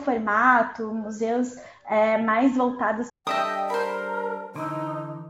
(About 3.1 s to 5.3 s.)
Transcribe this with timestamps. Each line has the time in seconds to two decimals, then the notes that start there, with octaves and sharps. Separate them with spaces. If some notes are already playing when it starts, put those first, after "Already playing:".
3.27 G3 D4 A4 D#5 E5 G5 D#6
3.70 A#4 C5 B5
4.55 D3 E3 D#4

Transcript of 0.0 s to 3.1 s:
formato, museus é, mais voltadas